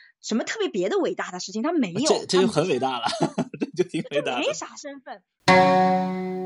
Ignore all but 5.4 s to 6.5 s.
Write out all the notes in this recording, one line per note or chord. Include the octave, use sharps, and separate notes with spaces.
F#3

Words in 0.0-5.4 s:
什么特别别的伟大的事情，她没有，这这就很伟大了，这就挺伟大，没啥身份。